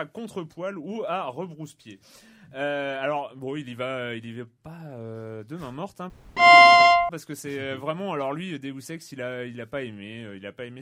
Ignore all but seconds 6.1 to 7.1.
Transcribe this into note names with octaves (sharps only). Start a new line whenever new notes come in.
F5 C6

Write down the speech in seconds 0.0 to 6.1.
à contre-poil ou à rebrousse-pied. Euh, alors bon, il y va, il y va pas euh, de main morte, hein,